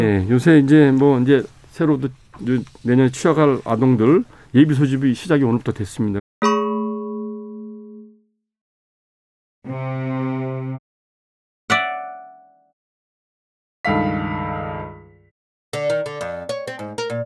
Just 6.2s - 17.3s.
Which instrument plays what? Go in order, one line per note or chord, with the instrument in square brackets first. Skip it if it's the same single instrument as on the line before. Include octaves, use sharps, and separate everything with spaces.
[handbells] A3 G#4 B5 C#6
[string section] C3
[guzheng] D5 E5 F#5
[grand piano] C#2 G2 D#3 A4 F5 B6
[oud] D3
D#3
D3
F2
C#5
C4
G#2
A#4
A#2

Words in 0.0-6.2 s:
예, 예. 요새 이제 뭐 이제 새로도 내년에 취약할 아동들 예비 소집이 시작이 오늘부터 됐습니다.